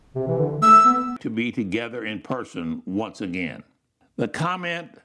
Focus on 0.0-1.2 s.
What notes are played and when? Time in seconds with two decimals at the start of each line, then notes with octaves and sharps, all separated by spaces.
0.15 C3
0.27 E3
0.39 D3
0.62 A3 E6
0.85 B3